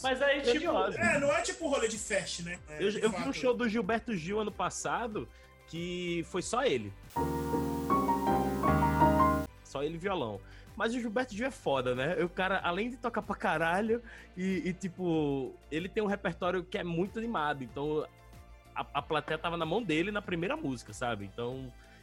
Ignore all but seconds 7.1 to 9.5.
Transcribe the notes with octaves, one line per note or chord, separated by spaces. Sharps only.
D#2 C#3 F3 A#3 A#5
D#2 C#3 F3 A#3
C#2 C#3 G3 C4 C#6
A#5
C#2 C#3 G3 C4 G5
D#2 C#3 G#3 D#4 C#6
A#5
D#2 C#3 G#3 D#4 A#5
C6